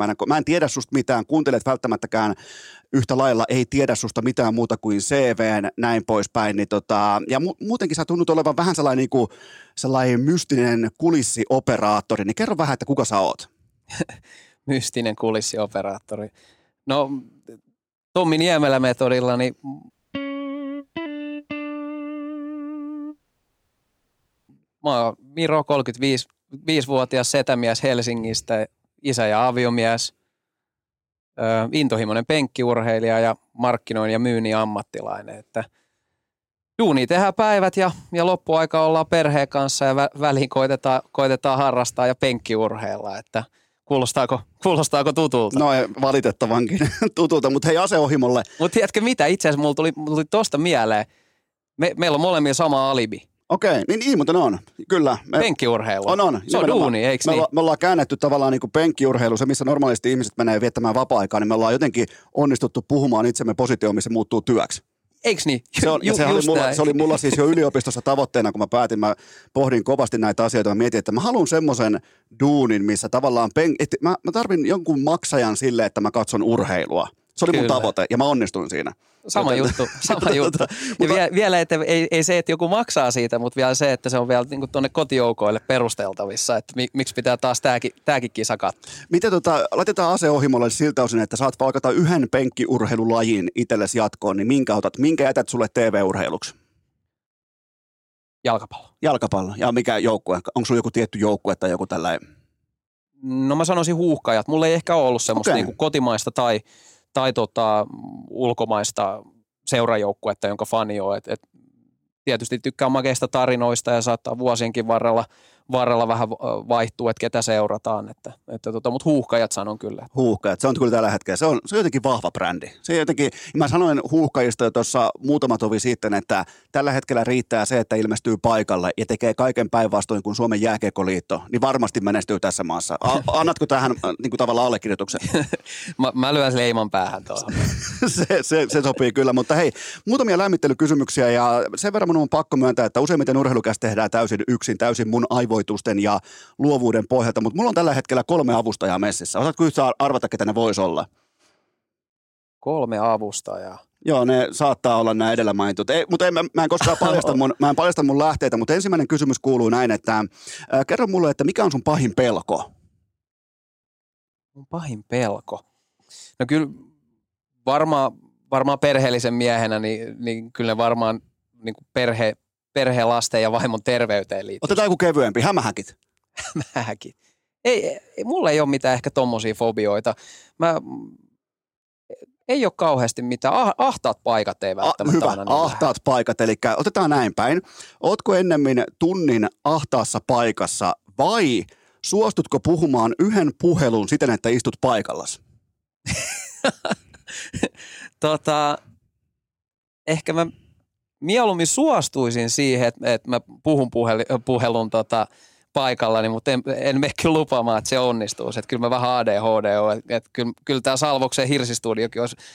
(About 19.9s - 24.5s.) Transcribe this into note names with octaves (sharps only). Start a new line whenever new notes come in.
C#4
E4
D4
D4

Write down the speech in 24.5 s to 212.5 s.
mä oon Miro, 35-vuotias setämies Helsingistä, isä ja aviomies, intohimoinen penkkiurheilija ja markkinoin ja myynnin ammattilainen, että– duuni tehdään päivät ja, ja loppuaika ollaan perheen kanssa ja vä, väliin koitetaan, koitetaan harrastaa ja penkkiurheilla, että kuulostaako, kuulostaako tutulta? No valitettavankin tutulta, mutta hei aseohimolle. Mutta tiedätkö mitä, itse asiassa mulla tuli, mulla tuli tosta mieleen, me, meillä on molemmilla sama alibi. Okei, niin, niin muuten on, kyllä. Me, penkkiurheilu. On, on. Se on duuni, eikö me, niin? me ollaan käännetty tavallaan niin kuin penkkiurheilu, se missä normaalisti ihmiset menee viettämään vapaa-aikaa, niin me ollaan jotenkin onnistuttu puhumaan itsemme positioon, missä muuttuu työksi. Eiks niin? Se, on, Ju, se, oli mulla, se oli mulla siis jo yliopistossa tavoitteena, kun mä päätin, mä pohdin kovasti näitä asioita, mä mietin, että mä haluan semmoisen duunin, missä tavallaan, pen, että mä, mä tarvin jonkun maksajan sille, että mä katson urheilua. Se oli Kyllä. mun tavoite ja mä onnistuin siinä. Sama juttu, sama juttu. Ja vielä, vielä että ei, ei se, että joku maksaa siitä, mutta vielä se, että se on vielä niin tuonne kotijoukoille perusteltavissa, että miksi pitää taas tämäkin, tämäkin kisa katsoa. Miten tota, laitetaan aseohimolle siltä osin, että saat palkata yhden penkkiurheilulajin itsellesi jatkoon, niin minkä otat, minkä jätät sulle TV-urheiluksi? Jalkapallo. Jalkapallo. Ja mikä joukkue? Onko sulla joku tietty joukkue tai joku tällainen? No mä sanoisin huuhkajat. Mulla ei ehkä ollut semmoista okay. niin kotimaista tai– tai tota, ulkomaista seurajoukkuetta, jonka fani on. Et, et tietysti tykkää makeista tarinoista ja saattaa vuosienkin varrella– varrella vähän vaihtuu, että ketä seurataan. Että, että tota, mutta huuhkajat sanon kyllä. Huuhkajat, se on kyllä tällä hetkellä. Se on, se on jotenkin vahva brändi. Se jotenkin, mä sanoin huuhkajista jo tuossa muutama tovi sitten, että tällä hetkellä riittää se, että ilmestyy paikalle ja tekee kaiken päinvastoin kuin Suomen jääkiekkoliitto, niin varmasti menestyy tässä maassa. A, annatko tähän niin kuin tavallaan allekirjoituksen? mä, mä lyön leiman päähän tuohon. se, se, se, sopii kyllä, mutta hei, muutamia lämmittelykysymyksiä ja sen verran mun on pakko myöntää, että useimmiten urheilukäs tehdään täysin yksin, täysin mun aivo tarkoitusten ja luovuuden pohjalta, mutta mulla on tällä hetkellä kolme avustajaa messissä. Osaatko yhtään arvata, ketä ne voisi olla? Kolme avustajaa. Joo, ne saattaa olla nämä edellä mainitut. Ei, mutta en, mä, mä, en koskaan paljasta mun, mä en paljasta mun lähteitä, mutta ensimmäinen kysymys kuuluu näin, että äh, kerro mulle, että mikä on sun pahin pelko? Mun pahin pelko? No kyllä varmaan, varmaan perheellisen miehenä, niin, niin kyllä ne varmaan niin kuin perhe, perhe, lasten ja vaimon terveyteen liittyy. Otetaan joku kevyempi, hämähäkit. Hämähäkit. Ei, ei, mulla ei ole mitään ehkä tommosia fobioita. Mä, ei ole kauheasti mitään. Ah, ahtaat paikat ei välttämättä Hyvä, aina niin ahtaat paikat. Eli otetaan näin päin. Ootko ennemmin tunnin ahtaassa paikassa vai suostutko puhumaan yhden puhelun siten, että istut paikallas? tota, ehkä mä mieluummin suostuisin siihen, että, että mä puhun puheli, puhelun tota, paikallani, mutta en, en mene kyllä lupaamaan, että se onnistuu. Että kyllä mä vähän ADHD on. Että, että kyllä, kyllä tämä Salvoksen hirsistudiokin olisi